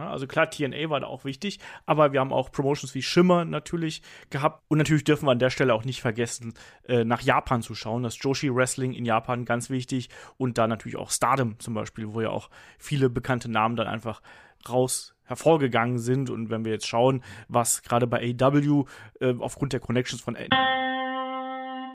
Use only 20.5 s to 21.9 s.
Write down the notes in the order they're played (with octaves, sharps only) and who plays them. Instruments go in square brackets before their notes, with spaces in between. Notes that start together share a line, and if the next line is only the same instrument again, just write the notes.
[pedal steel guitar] C4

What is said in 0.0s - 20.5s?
Also klar, TNA war da auch wichtig, aber wir haben auch Promotions wie Shimmer natürlich gehabt. Und natürlich dürfen wir an der Stelle auch nicht vergessen, äh, nach Japan zu schauen. Das Joshi Wrestling in Japan ganz wichtig. Und da natürlich auch Stardom zum Beispiel, wo ja auch viele bekannte Namen dann einfach raus hervorgegangen sind. Und wenn wir jetzt schauen, was gerade bei AW äh, aufgrund der Connections von